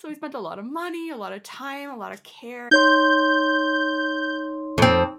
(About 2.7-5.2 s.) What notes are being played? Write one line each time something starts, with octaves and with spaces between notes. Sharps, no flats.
D#4 C#5 C6 G6
F2 C4